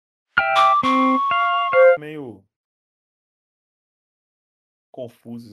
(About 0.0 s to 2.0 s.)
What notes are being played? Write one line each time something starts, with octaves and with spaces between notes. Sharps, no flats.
E5 G5 F6
D6
C4 C#6
F5
C5 F5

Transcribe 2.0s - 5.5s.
meio confusas.